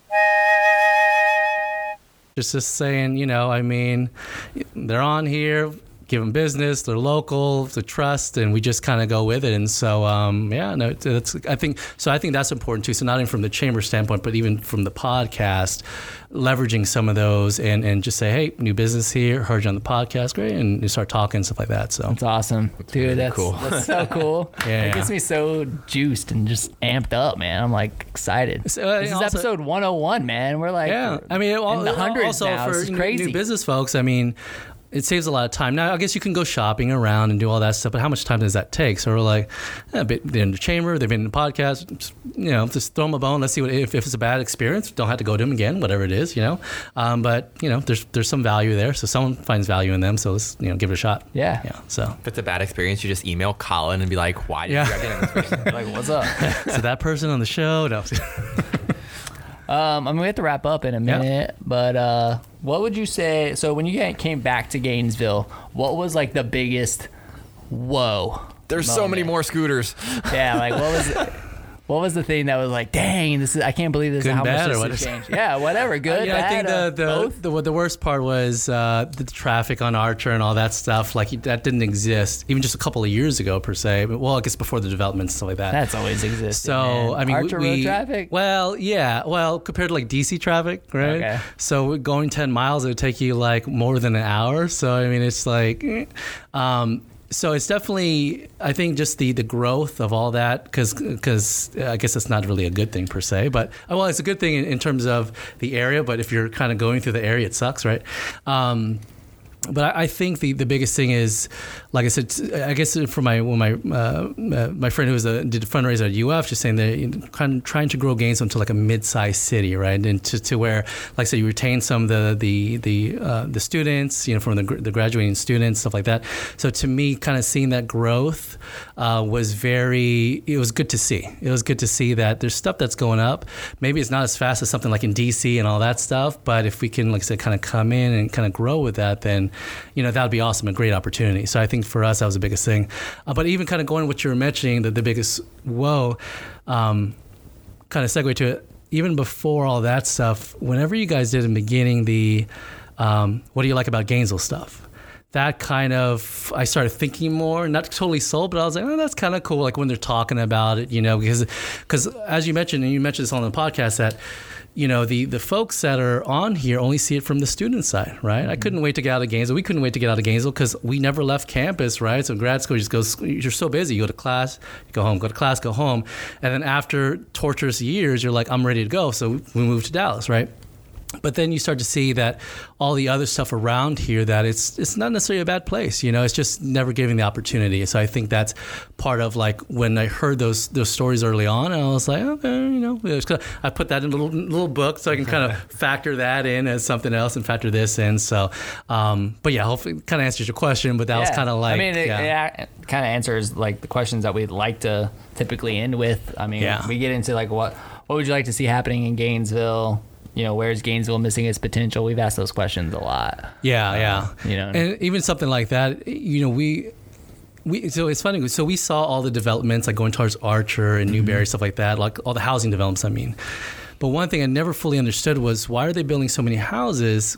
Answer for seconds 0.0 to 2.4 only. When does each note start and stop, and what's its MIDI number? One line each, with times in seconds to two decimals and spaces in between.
0.11 1.92 75
0.11 1.92 80